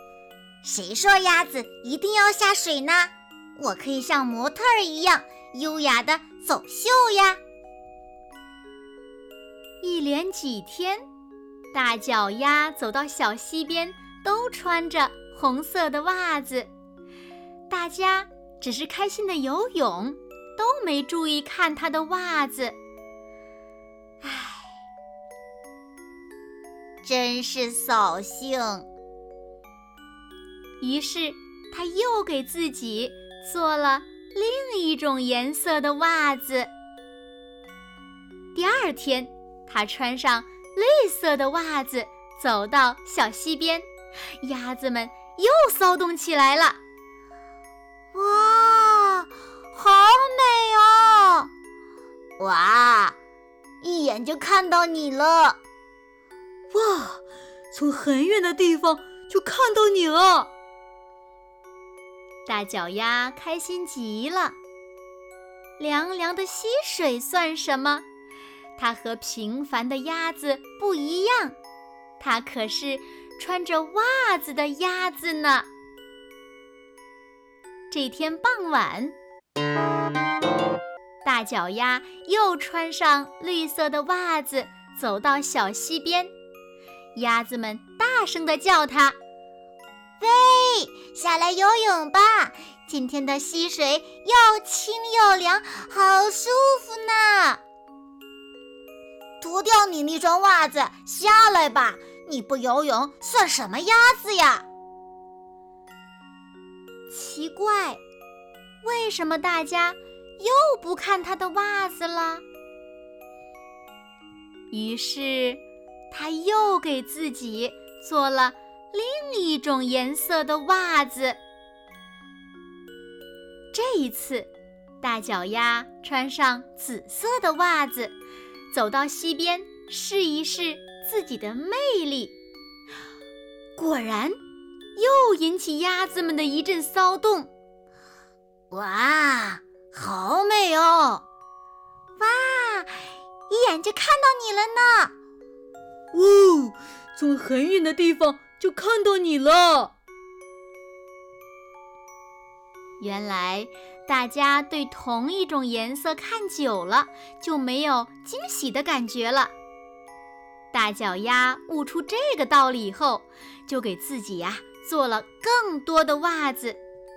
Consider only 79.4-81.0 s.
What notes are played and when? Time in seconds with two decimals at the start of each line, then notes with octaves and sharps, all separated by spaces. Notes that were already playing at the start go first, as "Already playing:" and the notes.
79.56 D3 A#5 C6
79.75 E4 G#4
80.15 D#4 G5 C6
80.42 A2 D#3 F3 C5 E5 F#5
80.59 F5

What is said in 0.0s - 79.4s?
谁说鸭子一定要下水呢？我可以像模特儿一样优雅的走秀呀！一连几天，大脚丫走到小溪边，都穿着红色的袜子。大家只是开心的游泳，都没注意看他的袜子。唉，真是扫兴。于是，他又给自己做了另一种颜色的袜子。第二天，他穿上绿色的袜子，走到小溪边，鸭子们又骚动起来了。哇，好美哦！哇，一眼就看到你了！哇，从很远的地方就看到你了！大脚丫开心极了。凉凉的溪水算什么？它和平凡的鸭子不一样，它可是穿着袜子的鸭子呢。这天傍晚，